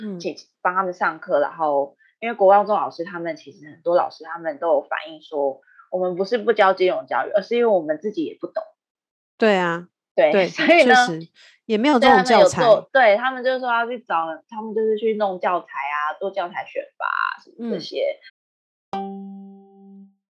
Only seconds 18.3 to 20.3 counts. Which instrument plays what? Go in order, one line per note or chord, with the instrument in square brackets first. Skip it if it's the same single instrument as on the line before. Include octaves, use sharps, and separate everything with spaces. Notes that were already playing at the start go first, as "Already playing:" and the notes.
[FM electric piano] G3 [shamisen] G4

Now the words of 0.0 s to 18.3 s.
请帮他们上课，然后因为国高中老师他们其实很多老师他们都有反映说，我们不是不教金融教育，而是因为我们自己也不懂。对啊，对，对， 所以呢，也没有这种教材。对，他们就是说要去找，他们就是去弄教材啊，做教材选拔啊，什么这些。